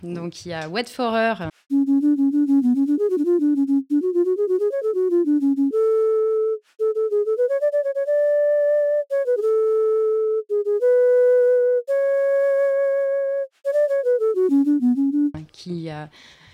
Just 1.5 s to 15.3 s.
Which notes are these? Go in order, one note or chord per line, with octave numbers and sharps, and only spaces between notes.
C#4
C#4
D4
C#4
D4
C#4
B3
C#4
D4
G#4
F#4
D4
F4
D4
C#4
C#4
D4
F#4
F4
F#4
G#4
F#4
G#4
C#5
A4
F#4
F4
D4
C#4
C#4
A4
A4
A4
G#4
A4
B4
C#5
D5
D5
C#5
C#5
D5
C#5
B4
G#4
A4
G#4
G#4
B4
C#5
C#5
D5
C#5
B4
A4
F#4
C#4
D4
B3
C#4
D4